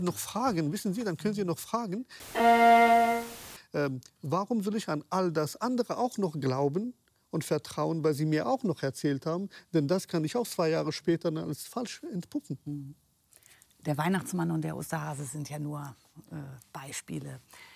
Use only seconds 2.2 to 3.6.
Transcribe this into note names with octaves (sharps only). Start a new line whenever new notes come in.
A#3 F5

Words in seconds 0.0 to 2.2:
noch fragen, wissen Sie, dann können Sie noch fragen,